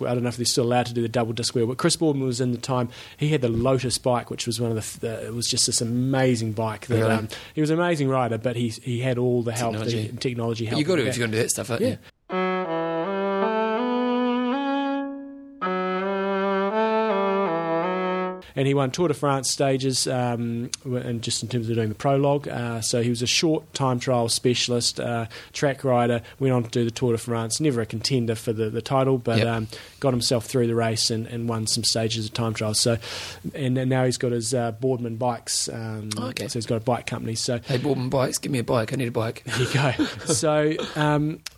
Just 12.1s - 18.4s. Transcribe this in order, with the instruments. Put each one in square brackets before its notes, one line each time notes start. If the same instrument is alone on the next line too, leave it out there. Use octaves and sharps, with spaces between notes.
[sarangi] F#3
E3
G3
A3
B3
C#4
F#3
G3
A3
G3
E3
F#3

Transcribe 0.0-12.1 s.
I don't know if they're still allowed to do the double disc wheel, but Chris Boardman was in the time. He had the Lotus bike, which was one of the. the it was just this amazing bike. That, Really? um, he was an amazing rider, but he he had all the help, Technology. the technology help. you got to if you're going to do that stuff, Yeah, you?